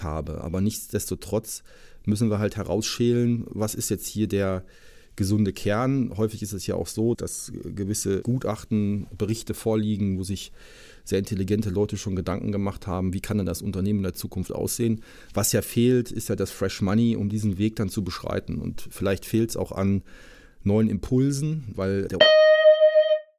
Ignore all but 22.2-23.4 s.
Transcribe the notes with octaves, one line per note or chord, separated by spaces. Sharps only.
D#5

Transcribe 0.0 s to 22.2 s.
habe. Aber nichtsdestotrotz müssen wir halt herausschälen, was ist jetzt hier der gesunde Kern. Häufig ist es ja auch so, dass gewisse Gutachten, Berichte vorliegen, wo sich sehr intelligente Leute schon Gedanken gemacht haben, wie kann denn das Unternehmen in der Zukunft aussehen. Was ja fehlt, ist ja das Fresh Money, um diesen Weg dann zu beschreiten. Und vielleicht fehlt es auch an neuen Impulsen, weil der